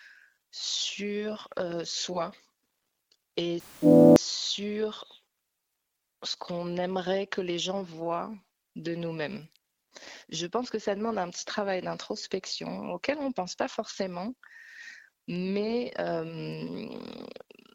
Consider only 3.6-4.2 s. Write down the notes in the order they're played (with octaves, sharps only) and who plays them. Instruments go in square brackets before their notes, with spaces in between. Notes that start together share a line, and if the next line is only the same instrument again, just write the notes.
[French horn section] A2 E3 B3 D4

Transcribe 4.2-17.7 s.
sur ce qu'on aimerait que les gens voient de nous-mêmes. Je pense que ça demande un petit travail d'introspection auquel on ne pense pas forcément, mais euh,